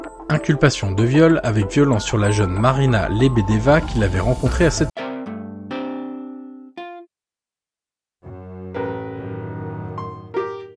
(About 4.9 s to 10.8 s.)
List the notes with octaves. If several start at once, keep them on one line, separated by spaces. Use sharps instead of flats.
C4 A#4 D5 E5
G2 A3
C4 D4 G4
F4
F#2
A1 A#4 B4
F#2 A2 D#3
C6
G4 A#4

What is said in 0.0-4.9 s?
Inculpation de viol avec violence sur la jeune Marina Lebedeva qu'il avait rencontrée à cette